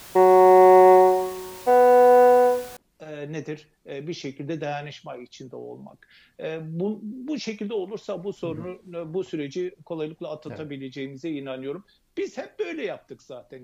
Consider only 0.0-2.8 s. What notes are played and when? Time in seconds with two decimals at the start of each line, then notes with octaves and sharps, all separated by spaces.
0.16 F#3
1.67 B3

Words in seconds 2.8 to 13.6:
e, nedir? E, bir şekilde dayanışma içinde olmak. E, bu, bu şekilde olursa bu sorunu, Hı. bu süreci kolaylıkla atlatabileceğimize evet. inanıyorum. Biz hep böyle yaptık zaten.